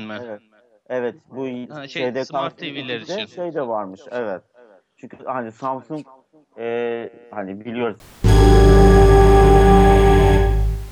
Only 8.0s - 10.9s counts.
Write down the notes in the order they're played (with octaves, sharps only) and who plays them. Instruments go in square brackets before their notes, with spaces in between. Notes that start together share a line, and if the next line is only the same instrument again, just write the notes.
[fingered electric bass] G#1 [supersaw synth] F#2 D3 G#6 [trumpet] G4